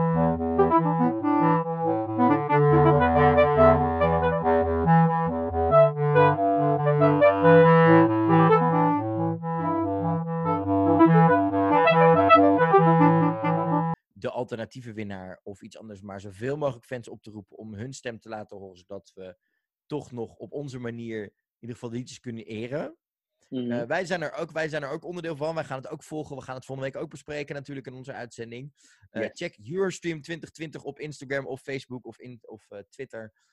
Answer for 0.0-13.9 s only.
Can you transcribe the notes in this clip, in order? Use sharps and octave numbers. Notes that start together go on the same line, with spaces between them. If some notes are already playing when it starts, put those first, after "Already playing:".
Already playing: E3
E2
E2
E3 G4
E4
E3
D4
A2 B3
A2 D4
E3
E3
A2
A2
B3
D3 D4
D3 D4
E2 E4
E4
E2
B4
D3 D5
D3 D5
E2 E5
E2
E3 D5
D5
E3 B4
D5
E2
E2
E3
E3
E2
E2
D3 E5
D3
G2 B4
G2
D3
D3
D5
G2 E5
G2 D5
E3 B4
E3
A2
A2
E3 G4
G4
E3 A4
B3
A2 D4
A2
E3
E3
G2 E4
G2
E3
E3
G2 A4
G2
E3 E4
E4
E3
A4
G2 B4
G2
E3 D4
E5
E3
D5
G2 E5
E5
G2
D5
E3 B4
G4
E3
E4
A2 D4
A2 D4
E3 D4
E4
E3
D4